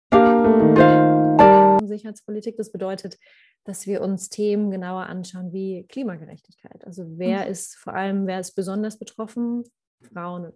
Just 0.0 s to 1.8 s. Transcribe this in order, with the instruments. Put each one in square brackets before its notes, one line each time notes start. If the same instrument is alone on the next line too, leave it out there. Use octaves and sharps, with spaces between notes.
[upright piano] A#3 [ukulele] D4 G4 A#4 F5
[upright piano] A3
D#3
[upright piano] D#3 [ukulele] F4 C5 F5
[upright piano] G3 [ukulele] A#4 D5 A5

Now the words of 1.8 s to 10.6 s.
und Sicherheitspolitik. Das bedeutet, dass wir uns Themen genauer anschauen wie Klimagerechtigkeit. Also wer mhm. ist vor allem, wer ist besonders betroffen? Frauen und